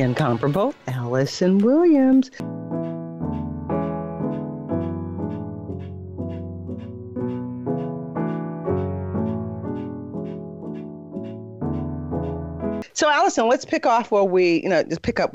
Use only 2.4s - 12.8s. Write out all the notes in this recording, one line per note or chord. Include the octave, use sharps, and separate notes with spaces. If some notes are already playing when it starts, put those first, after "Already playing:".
Already playing: A2 E3 G#3 B3 D4
E3 B3 E4
E2 D3 A3
E3 G#3 C#4
D3 G#3 B3 E4
F#2 E3 B3 E4
A2 E3 G#3 D4
F#2 C#3 F#3
F#2 E3 B3 E4
A2 F#3 B3 F#4
B2 F#3 B3
C#3 E3 B3
E3 A3 D4 F#4
F#2 C#3 F#3 C#4 F#4
A2 E3 A3 C#4 F#4
B2 G#3 D4 F#4
E3 G#3 C#4 F#4
E3 A3 D4 F#4
A2 F#3 C#4 E4
E2 D3 A3 E4
E2 C#3 E3 B3 D4
G#3 B3 E4